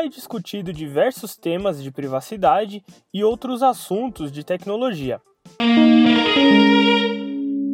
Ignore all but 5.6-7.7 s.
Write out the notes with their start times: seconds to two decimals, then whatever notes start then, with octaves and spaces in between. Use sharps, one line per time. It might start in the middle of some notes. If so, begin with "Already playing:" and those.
Already playing: A#3
5.77 D#4
6.06 A#3
6.16 A#4
6.26 G#4
6.36 C#4 A#4
6.51 G#3